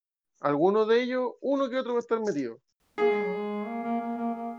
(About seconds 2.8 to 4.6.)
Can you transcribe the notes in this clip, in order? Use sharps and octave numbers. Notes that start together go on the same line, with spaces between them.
A#3 G#4
G#3
F#3
G#3
A#3
A#3
A#3
A#3
A#3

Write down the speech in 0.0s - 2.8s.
Algunos de ellos, uno que otro va a estar metido.